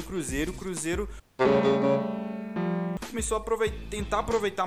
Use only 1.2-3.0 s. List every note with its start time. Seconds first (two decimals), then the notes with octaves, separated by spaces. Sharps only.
1.40 C3
1.45 C#3 G3 A3
1.64 C#3
1.82 C#3
2.56 F3 G3